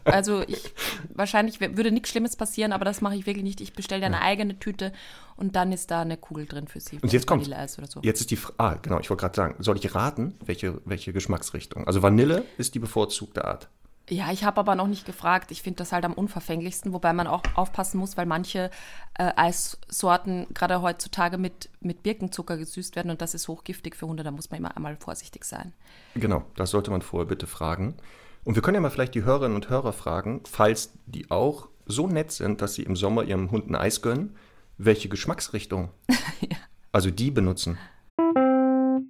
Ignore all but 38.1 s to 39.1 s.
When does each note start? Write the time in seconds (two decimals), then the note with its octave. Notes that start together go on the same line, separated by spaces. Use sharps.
38.19 E4
38.36 C4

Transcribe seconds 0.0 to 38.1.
Also ich wahrscheinlich würde nichts Schlimmes passieren, aber das mache ich wirklich nicht. Ich bestelle dir eine eigene Tüte und dann ist da eine Kugel drin für sie. Und jetzt kommt. Vanilleeis oder so. Jetzt ist die Frage. Ah, genau, ich wollte gerade sagen, soll ich raten, welche, welche Geschmacksrichtung? Also Vanille ist die bevorzugte Art. Ja, ich habe aber noch nicht gefragt. Ich finde das halt am unverfänglichsten, wobei man auch aufpassen muss, weil manche äh, Eissorten gerade heutzutage mit, mit Birkenzucker gesüßt werden und das ist hochgiftig für Hunde. Da muss man immer einmal vorsichtig sein. Genau, das sollte man vorher bitte fragen. Und wir können ja mal vielleicht die Hörerinnen und Hörer fragen, falls die auch so nett sind, dass sie im Sommer ihrem Hund ein Eis gönnen, welche Geschmacksrichtung also die benutzen.